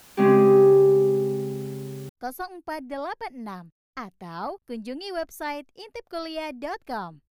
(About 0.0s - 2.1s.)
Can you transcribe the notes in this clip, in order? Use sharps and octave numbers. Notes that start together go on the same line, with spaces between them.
C#3 G#3 C4 G4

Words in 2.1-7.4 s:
0486 atau kunjungi website intipkuliah.com.